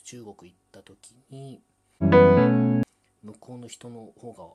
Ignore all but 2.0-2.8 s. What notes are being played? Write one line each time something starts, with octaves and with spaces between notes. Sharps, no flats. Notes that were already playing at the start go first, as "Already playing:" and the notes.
Already playing: F#2 E3 G3 C#4 E4
B3
B2 A3 C#4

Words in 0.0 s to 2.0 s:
中国行った時に